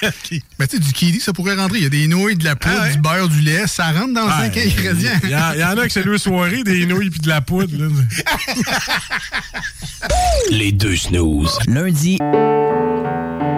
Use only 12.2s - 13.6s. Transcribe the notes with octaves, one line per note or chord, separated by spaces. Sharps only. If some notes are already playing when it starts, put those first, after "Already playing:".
Already playing: D3
A3
E2
E2
D3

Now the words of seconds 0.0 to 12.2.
Ben, tu sais, du kiwi, ça pourrait rentrer. Il y a des nouilles, de la poudre, Ah ouais? du beurre, du lait. Ça rentre dans 5 Ouais, ingrédients. Il y, en- il y en a que c'est deux soirées, des nouilles puis de la poudre. là. Les deux snooze. Lundi